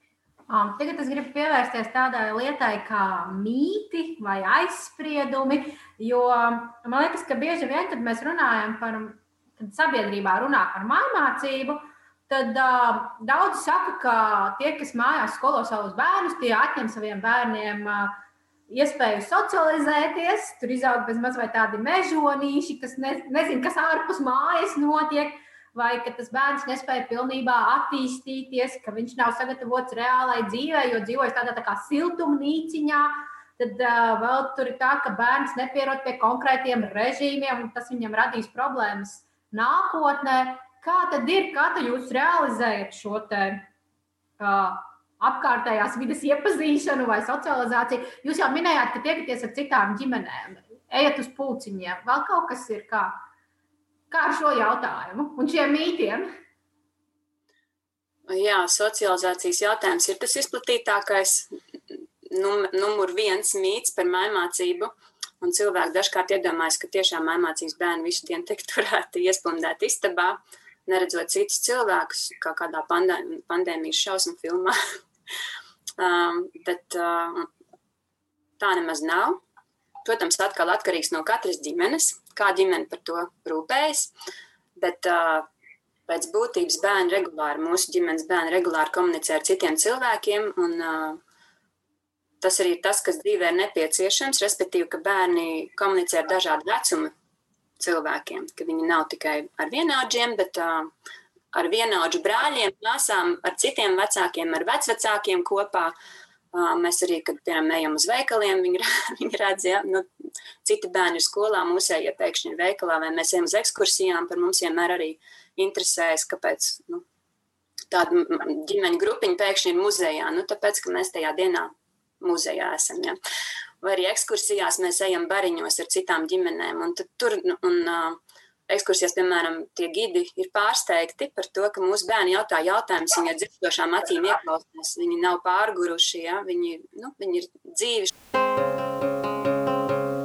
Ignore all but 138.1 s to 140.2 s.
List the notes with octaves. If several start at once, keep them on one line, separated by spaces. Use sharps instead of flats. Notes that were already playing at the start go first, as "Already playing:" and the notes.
G#3 C4 C5
C#3
C4
C#3
G#3
C#3
C4
C#3